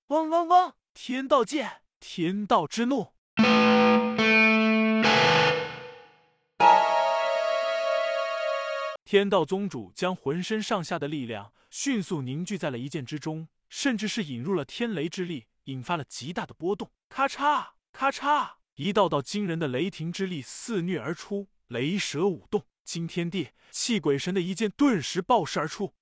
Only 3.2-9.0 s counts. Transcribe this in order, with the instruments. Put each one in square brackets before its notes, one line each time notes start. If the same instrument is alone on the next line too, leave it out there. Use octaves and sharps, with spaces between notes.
[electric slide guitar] A3 B4
A3
A#4 B4 E5 F#5 G#5 A5
[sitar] A#4 [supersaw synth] C#5 D#5 F6 [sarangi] E5 [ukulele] G#5 A5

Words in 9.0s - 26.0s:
天道宗主将浑身上下的力量迅速凝聚在了一剑之中，甚至是引入了天雷之力，引发了极大的波动。咔嚓，咔嚓。一道道惊人的雷霆之力肆虐而出，雷蛇舞动，惊天地泣鬼神的一剑顿时爆射而出。